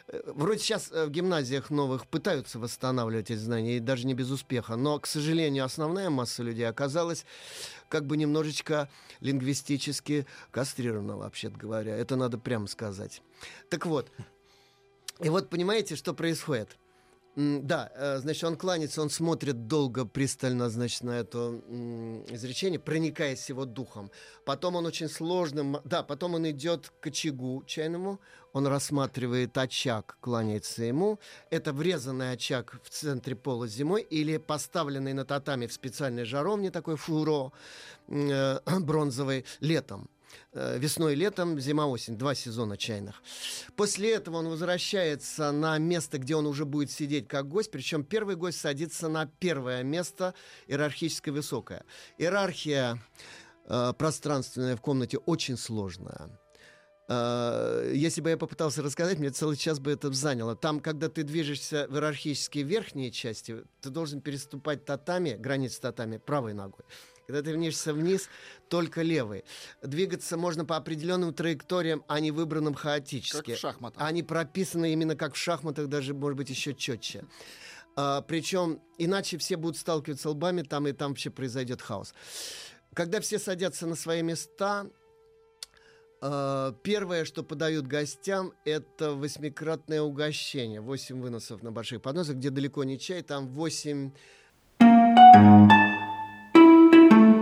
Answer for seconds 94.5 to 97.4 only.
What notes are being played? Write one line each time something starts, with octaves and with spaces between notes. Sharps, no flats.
A#3
F#5
G#2
A5
E4
E4
A3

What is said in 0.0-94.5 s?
Вроде сейчас в гимназиях новых пытаются восстанавливать эти знания, и даже не без успеха. Но, к сожалению, основная масса людей оказалась как бы немножечко лингвистически кастрирована, вообще говоря. Это надо прямо сказать. Так вот, и вот понимаете, что происходит? Да, э, значит, он кланяется, он смотрит долго, пристально, значит, на это изречение, проникаясь его духом. Потом он очень сложным, да, потом он идет к очагу чайному, он рассматривает очаг, кланяется ему. Это врезанный очаг в центре пола зимой или поставленный на татами в специальной жаровне, такой фуро э, бронзовый, летом. Э, весной летом, зима-осень, два сезона чайных. После этого он возвращается на место, где он уже будет сидеть как гость, причем первый гость садится на первое место, иерархически высокое. Иерархия э, пространственная в комнате очень сложная. Э, если бы я попытался рассказать, мне целый час бы это заняло. Там, когда ты движешься в иерархически верхние части, ты должен переступать татами, границы татами, правой ногой. Когда ты движешься вниз, только левый. Двигаться можно по определенным траекториям, а не выбранным хаотически. Как в шахматах. Они прописаны именно как в шахматах, даже, может быть, еще четче. А, причем иначе все будут сталкиваться лбами, там и там вообще произойдет хаос. Когда все садятся на свои места, Uh, первое, что подают гостям, это восьмикратное угощение. Восемь выносов на больших подносах, где далеко не чай, там восемь